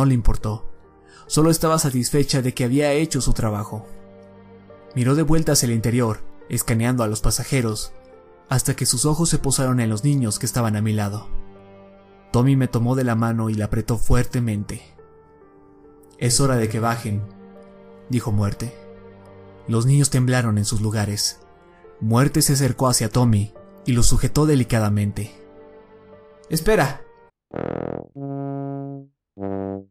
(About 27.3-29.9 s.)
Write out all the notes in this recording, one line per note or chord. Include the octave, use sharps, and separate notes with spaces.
E1
C#3
G2